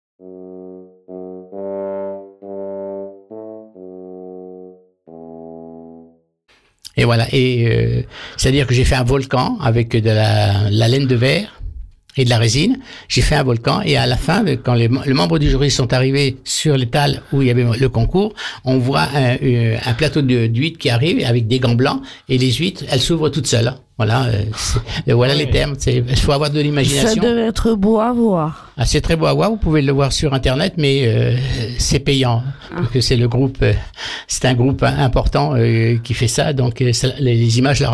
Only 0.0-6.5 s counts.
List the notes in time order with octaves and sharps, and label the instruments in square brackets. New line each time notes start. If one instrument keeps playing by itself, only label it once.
[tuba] F#2
F#2
G2
G2
A2
F#2
E2